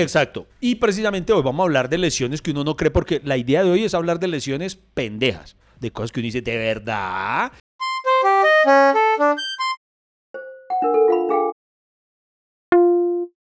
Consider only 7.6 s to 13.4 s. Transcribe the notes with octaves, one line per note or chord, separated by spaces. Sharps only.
C6
C5
G4
D#5
C#4
A4
D4
G6
C6
C5
F#5
D4 A#4
A4
F4 F5 B5
D4 G#4 F5 G5
F4